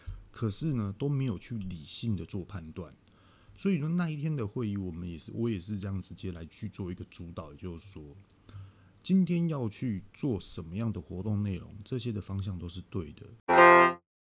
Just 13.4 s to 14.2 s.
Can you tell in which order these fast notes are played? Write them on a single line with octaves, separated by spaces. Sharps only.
F2 C3 F3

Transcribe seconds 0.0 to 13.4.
可是呢都没有去理性的做判断。所以说那一天的会议，我们也是我也是这样直接来去做一个主导，也就是说。今天要去做什么样的活动内容，这些的方向都是对的。